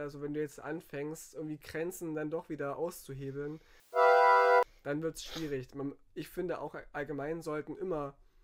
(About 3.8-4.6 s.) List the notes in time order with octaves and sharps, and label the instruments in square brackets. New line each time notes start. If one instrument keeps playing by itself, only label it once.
[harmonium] G4 B4 E5 F5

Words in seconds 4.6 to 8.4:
dann wird es schwierig. Man, ich finde auch allgemein sollten immer